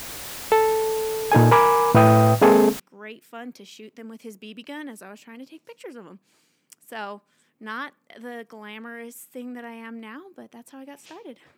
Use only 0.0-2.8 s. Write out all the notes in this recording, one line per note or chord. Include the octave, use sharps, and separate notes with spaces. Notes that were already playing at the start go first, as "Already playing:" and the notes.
A4
A#2 D#4 A4 G#5
A#4 G#5 B5 D6
A2 B4 E5 G5 D#6
G#3 A#3 C4 G#4 A4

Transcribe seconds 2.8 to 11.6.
great fun to shoot them with his BB gun as I was trying to take pictures of them. So not the glamorous thing that I am now, but that's how I got started.